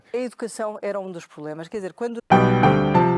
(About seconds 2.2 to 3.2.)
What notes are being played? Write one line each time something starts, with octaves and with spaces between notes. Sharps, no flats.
B1 B2 G3 B3 G5
D2 D3 G3 C4 G5
C3 F3 A5